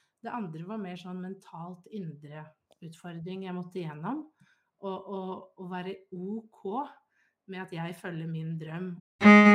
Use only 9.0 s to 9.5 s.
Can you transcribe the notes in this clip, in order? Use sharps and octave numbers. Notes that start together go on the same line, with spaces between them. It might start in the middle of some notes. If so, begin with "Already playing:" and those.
G#3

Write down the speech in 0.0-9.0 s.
Det andre var mer sånn mentalt indre utfordring jeg måtte igjennom. Og, og, og være OK med at jeg følger min drøm,